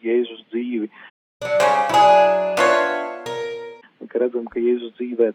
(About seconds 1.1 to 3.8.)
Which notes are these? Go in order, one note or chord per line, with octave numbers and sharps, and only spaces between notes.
F#3 D4
C#3 G3 C#4 C5
F#3 D4 E4 G#4
B3 D4 F4 C#5 E5 F5
A#4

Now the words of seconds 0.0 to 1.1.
Jēzus dzīvi,